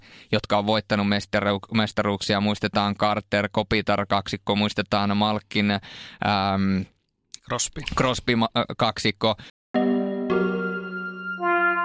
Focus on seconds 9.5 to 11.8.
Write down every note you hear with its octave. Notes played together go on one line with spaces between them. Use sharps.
G3 B3 D#5
F#3 F#4 G4 A#4 F6
F4